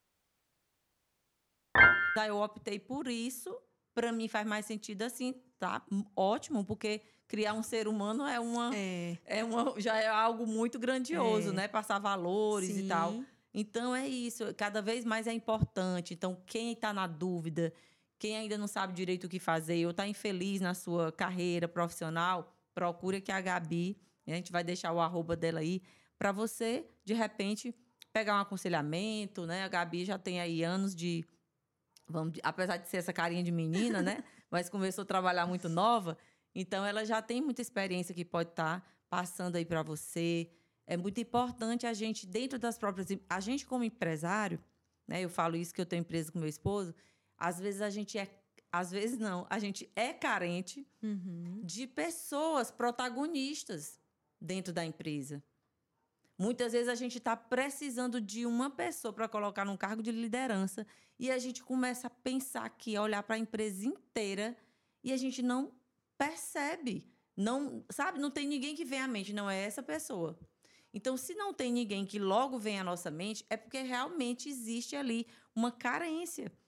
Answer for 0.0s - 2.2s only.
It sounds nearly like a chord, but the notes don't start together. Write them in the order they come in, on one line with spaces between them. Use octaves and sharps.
A6 G6 C7 F6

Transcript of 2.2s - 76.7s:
Ah, eu optei por isso. Para mim faz mais sentido assim, tá? Ótimo, porque criar um ser humano é uma É. é uma, já é algo muito grandioso, É. né? Passar valores Sim. e tal. Então é isso, cada vez mais é importante. Então, quem está na dúvida, quem ainda não sabe direito o que fazer ou está infeliz na sua carreira profissional, procura que a Gabi, a gente vai deixar o arroba dela aí, para você, de repente, pegar um aconselhamento, né? A Gabi já tem aí anos de. Vamos, apesar de ser essa carinha de menina, né? Mas começou a trabalhar muito nova. Então, ela já tem muita experiência que pode estar passando aí para você. É muito importante a gente, dentro das próprias. A gente, como empresário, né? Eu falo isso que eu tenho empresa com meu esposo, às vezes a gente é. Às vezes não, a gente é carente de pessoas protagonistas dentro da empresa. Muitas vezes a gente está precisando de uma pessoa para colocar num cargo de liderança e a gente começa a pensar aqui, a olhar para a empresa inteira e a gente não percebe. Não, sabe, não tem ninguém que vem à mente, não é essa pessoa. Então, se não tem ninguém que logo vem à nossa mente, é porque realmente existe ali uma carência